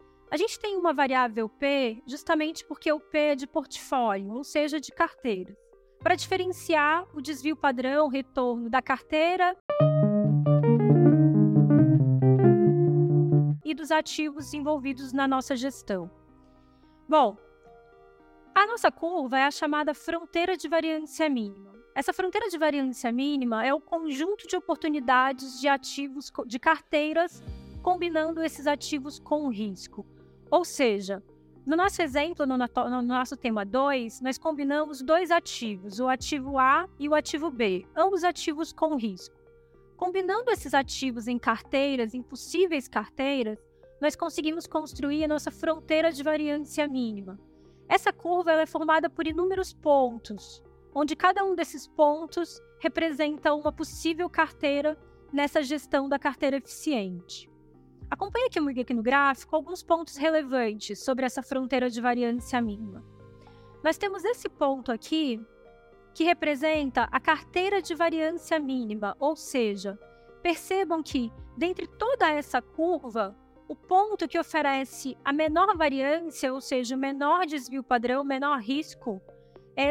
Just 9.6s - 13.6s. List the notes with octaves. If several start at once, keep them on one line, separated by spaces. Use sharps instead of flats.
D5
D3 D#5
G#3
D3
D3 D5
A#3 A#4
G#4
D3
F4
D4
D3 D#4
G#3
D3
D4
C3 D#4
C3
C3 G4
G4
G#3 F4
D3
D3
D3
D3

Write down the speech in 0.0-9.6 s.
A gente tem uma variável P justamente porque o P é de portfólio, ou seja, de carteiras, para diferenciar o desvio padrão, retorno da carteira